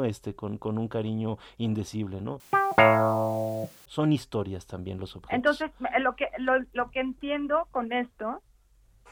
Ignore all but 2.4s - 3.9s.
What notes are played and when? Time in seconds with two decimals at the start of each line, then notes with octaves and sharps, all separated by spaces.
2.53 G4
2.78 A2 C#5 F5 A#5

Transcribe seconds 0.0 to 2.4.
Este con, con un cariño indecible, ¿no?